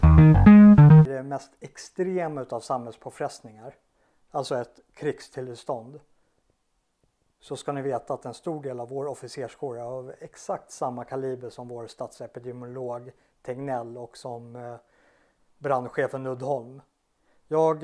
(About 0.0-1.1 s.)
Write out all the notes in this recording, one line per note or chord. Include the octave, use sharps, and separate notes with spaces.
D#2
D#3
F#1
G#3
D3
D#3